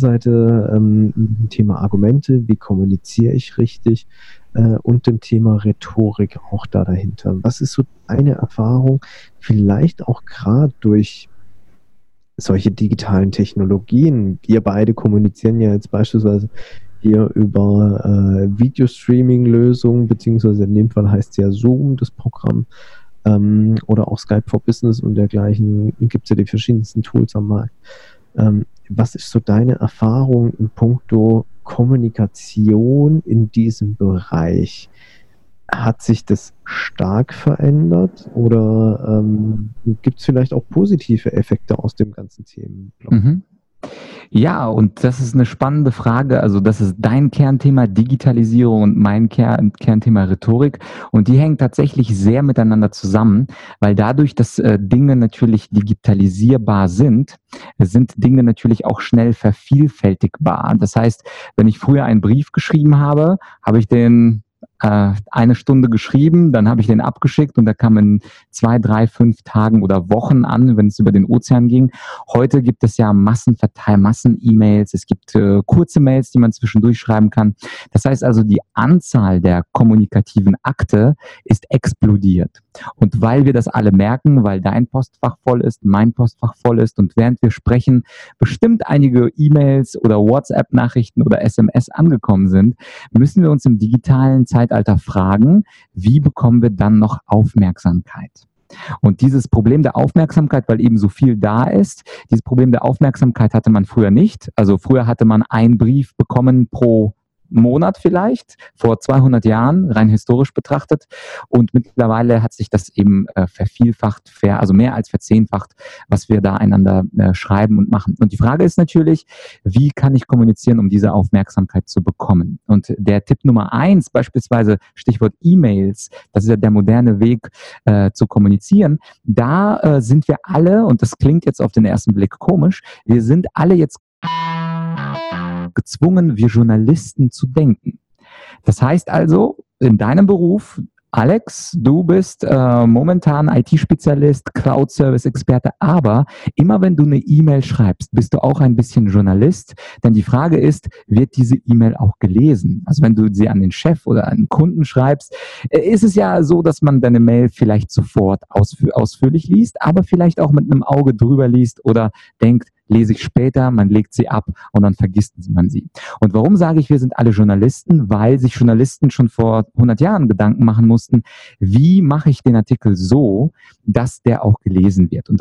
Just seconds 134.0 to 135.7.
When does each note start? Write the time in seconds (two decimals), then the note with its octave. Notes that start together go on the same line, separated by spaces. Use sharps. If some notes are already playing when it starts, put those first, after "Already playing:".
134.24 E3 B5
134.97 C#2
135.15 E4
135.32 F2